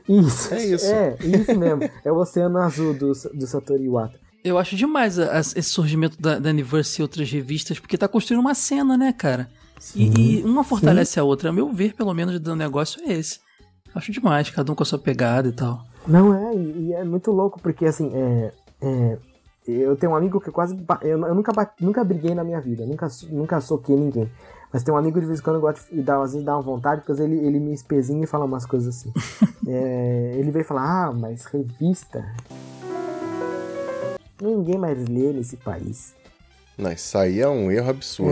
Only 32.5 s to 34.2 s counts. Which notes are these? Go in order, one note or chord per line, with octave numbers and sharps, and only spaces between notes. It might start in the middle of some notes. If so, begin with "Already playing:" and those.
Already playing: C3 E3 G3
F#4
E4
F4
D#4
A2 F3 E4
F#4
B4
C#5
C#5
C5
B2 G3 C#5